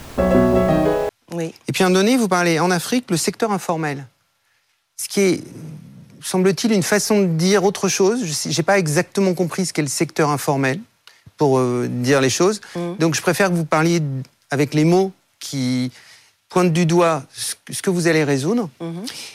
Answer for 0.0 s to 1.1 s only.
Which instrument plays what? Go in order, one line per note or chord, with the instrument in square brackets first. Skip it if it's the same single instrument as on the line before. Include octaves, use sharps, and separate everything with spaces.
[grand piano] B1 [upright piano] C#5 E5
[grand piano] B2 [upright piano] C#5 E5
[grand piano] B1 [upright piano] C#5 E5
[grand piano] D#3 [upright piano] D#5 G5
[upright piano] G#4 B4